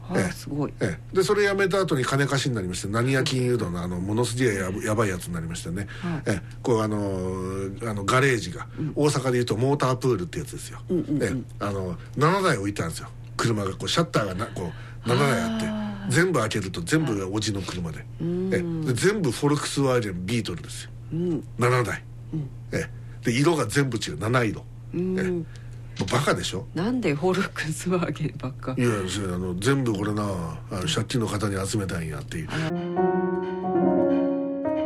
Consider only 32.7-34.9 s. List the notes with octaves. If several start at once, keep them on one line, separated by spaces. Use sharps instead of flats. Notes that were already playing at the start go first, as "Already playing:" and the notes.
Already playing: F3 F4
F#3 F#4
F#3 F#4
F3 F4
C#4
D#4
C#4
D#4